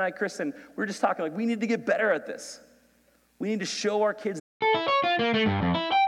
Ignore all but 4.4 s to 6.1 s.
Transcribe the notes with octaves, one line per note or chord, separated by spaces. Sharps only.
A4
E4
C#5
F4
A#3
A3
G2
F2
E4
G5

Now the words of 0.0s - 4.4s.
I, Kristen, we are just talking like we need to get better at this. We need to show our kids